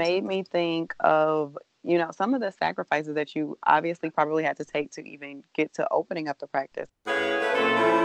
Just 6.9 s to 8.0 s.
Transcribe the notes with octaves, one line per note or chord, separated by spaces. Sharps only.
A2 C#4 G#4 B4 F5 F#5
A3 B4
F#2 A#2 A3 C4 A4
E3 F3 C#4 E4